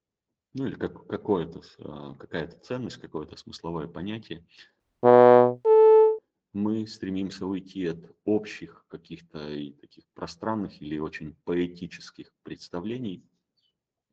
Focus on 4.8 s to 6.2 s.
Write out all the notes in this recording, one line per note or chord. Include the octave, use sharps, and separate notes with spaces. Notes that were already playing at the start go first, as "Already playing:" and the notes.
B2
A4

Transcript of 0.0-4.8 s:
ну или как, какое-то, какая-то ценность, какое-то смысловое понятие,